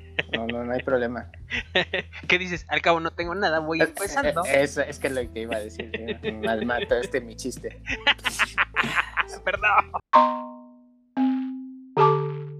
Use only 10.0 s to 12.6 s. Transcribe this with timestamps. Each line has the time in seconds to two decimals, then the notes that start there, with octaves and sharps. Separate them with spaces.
10.13 B3 D#5 A#5 C6 C#6
11.17 C4
11.97 D3 G4 A4 A5 D6